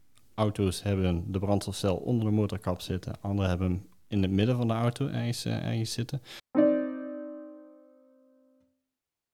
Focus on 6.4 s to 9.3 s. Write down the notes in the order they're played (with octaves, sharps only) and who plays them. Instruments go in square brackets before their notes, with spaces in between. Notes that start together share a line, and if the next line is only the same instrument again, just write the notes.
[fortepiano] C4 D#4 D5